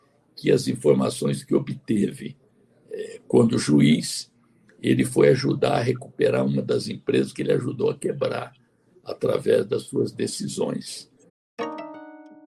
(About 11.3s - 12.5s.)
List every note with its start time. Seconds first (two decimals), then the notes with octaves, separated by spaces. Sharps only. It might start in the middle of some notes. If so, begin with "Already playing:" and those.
11.59 A#3 D4 D#4 C#5 A#5
11.78 E5
11.94 F#5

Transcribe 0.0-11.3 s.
que as informações que obteve é, quando juiz, ele foi ajudar a recuperar uma das empresas que ele ajudou a quebrar através das suas decisões.